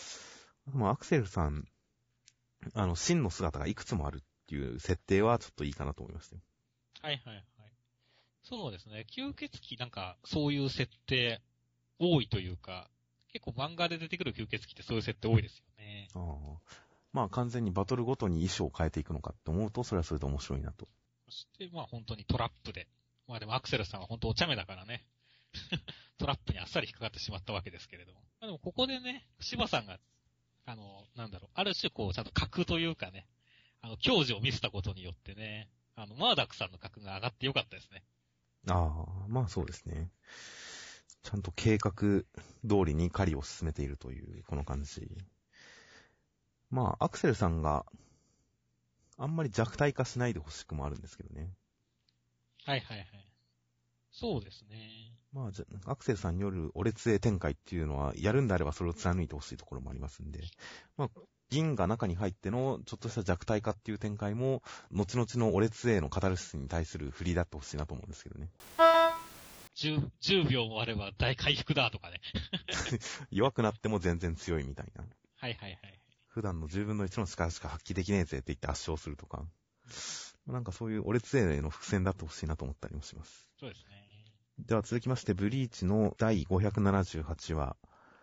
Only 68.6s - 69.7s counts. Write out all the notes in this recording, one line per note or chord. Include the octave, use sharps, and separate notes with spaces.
E4